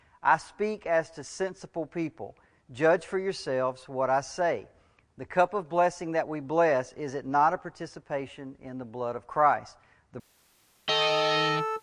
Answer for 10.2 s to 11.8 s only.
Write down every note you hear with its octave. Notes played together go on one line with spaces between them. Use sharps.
D#3 A4 D#5 E6